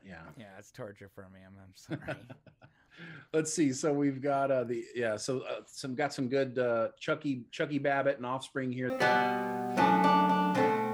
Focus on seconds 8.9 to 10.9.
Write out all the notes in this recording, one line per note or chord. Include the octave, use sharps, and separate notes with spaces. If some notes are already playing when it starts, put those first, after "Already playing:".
Already playing: C4
B2 G3 B3
F#2 E3 A3 D4
D4
D4
B2 A3 C4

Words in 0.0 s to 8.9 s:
Yeah. Yeah, it's torture for me. I'm, I'm sorry. Let's see. So we've got uh, the yeah. So uh, some got some good uh, Chucky Chucky Babbitt and Offspring here.